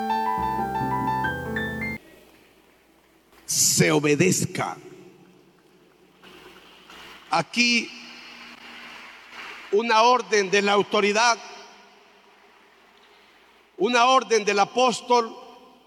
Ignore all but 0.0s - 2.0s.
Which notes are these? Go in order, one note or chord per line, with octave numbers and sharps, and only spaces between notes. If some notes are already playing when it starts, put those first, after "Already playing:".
Already playing: A3 G5
A5
A3
B5
C2
A5
G3 G5
A5
C3
B5
C3
A5
E2 G6
A3
A6
A3
C7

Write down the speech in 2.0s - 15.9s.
Se obedezca. Aquí una orden de la autoridad, una orden del apóstol